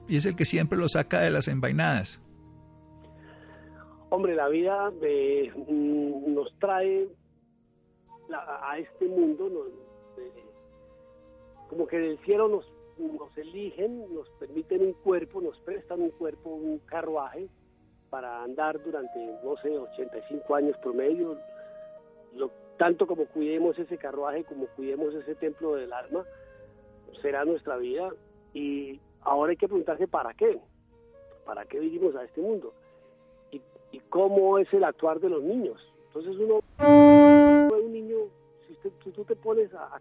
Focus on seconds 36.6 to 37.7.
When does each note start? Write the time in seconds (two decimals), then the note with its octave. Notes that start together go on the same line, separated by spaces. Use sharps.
36.82 D4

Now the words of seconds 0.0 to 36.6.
y es el que siempre lo saca de las envainadas. Hombre, la vida eh, mm, nos trae a este mundo, eh, como que del cielo nos, nos eligen, nos permiten un cuerpo, nos prestan un cuerpo, un carruaje para andar durante, no sé, 85 años promedio. Lo, tanto como cuidemos ese carruaje, como cuidemos ese templo del alma, será nuestra vida. Y ahora hay que preguntarse para qué, para qué vivimos a este mundo y, cómo es el actuar de los niños. Entonces uno